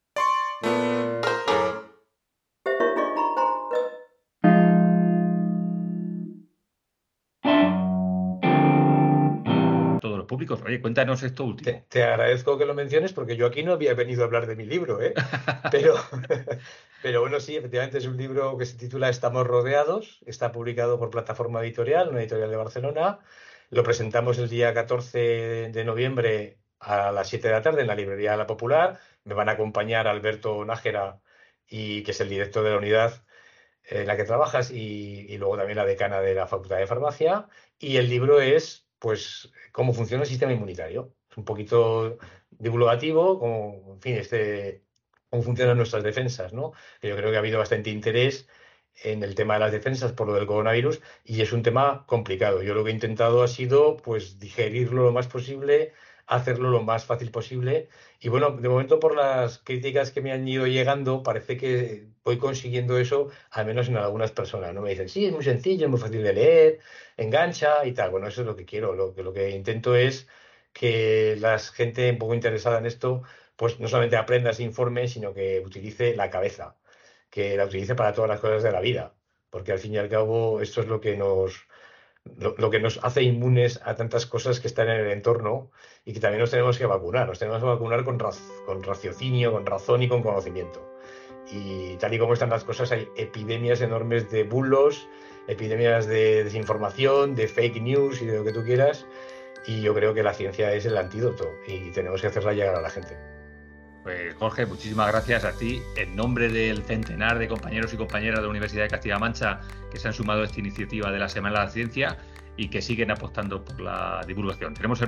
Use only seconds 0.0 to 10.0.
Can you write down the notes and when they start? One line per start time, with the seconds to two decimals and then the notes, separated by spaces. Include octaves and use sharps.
0.16 D5 C6 C#6
0.63 A#2 A3 B3
1.23 G#4 A#4 C5 F6
1.48 F#2 A2 C#3 G#4 A#4 D6
2.66 G4 C5 E5
2.80 D#4 F4 A#4 C#5 E5 C#6
2.96 D4 F4 G#4 D5 D#5 C#6
3.16 D#4 A#5 B5 C#6
3.37 C5 G#5 A#5 C6
3.71 B4 D#5 E6
4.44 F3 G#3 D#4 F4
7.45 C#4 D4 D5 E5 C6
7.62 F#2
8.43 D3 D#3 F3 G3 A3 C4
9.46 A2 C3 D#3 E3 G3